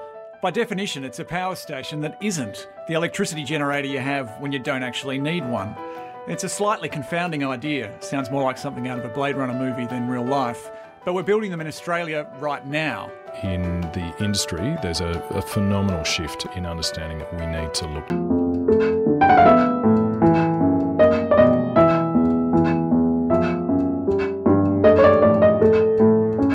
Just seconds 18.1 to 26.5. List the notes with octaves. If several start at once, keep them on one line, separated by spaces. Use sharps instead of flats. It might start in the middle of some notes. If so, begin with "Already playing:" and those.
Already playing: E2 F3
F2
A3
D3
G5
F#5
F5
B3 E5
A2
E3
F#2
A#3 D#5
D5
B2 D#5
E3 E5
E2
E3
E2
F3 E5
F#2
G3
G2
A3 D#5
C#5
D5
A2 D5
D#5
A3
A2
C#4